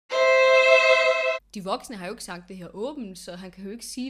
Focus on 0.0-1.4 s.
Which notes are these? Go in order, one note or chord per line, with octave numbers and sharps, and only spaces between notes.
C5 E5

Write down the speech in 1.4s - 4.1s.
De voksne har jo ikke sagt det her åbent, så han kan jo ikke sige